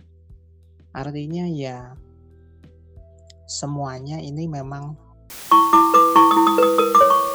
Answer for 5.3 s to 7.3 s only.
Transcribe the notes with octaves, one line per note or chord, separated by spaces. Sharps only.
E4 C#6
E4 D6
B4 D6
E4 C#6
D#6
E4
D#6
B4 D#6
A#4 D#6
D6
C#5
C#6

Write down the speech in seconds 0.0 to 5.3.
Artinya ya semuanya ini memang